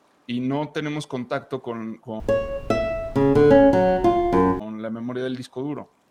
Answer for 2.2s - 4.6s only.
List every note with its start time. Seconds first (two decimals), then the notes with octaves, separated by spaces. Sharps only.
2.28 C#5
2.70 E5
3.16 C#3
3.35 D3
3.50 C#4
3.73 F#3
4.04 F4
4.33 F#2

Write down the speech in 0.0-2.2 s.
y no tenemos contacto con,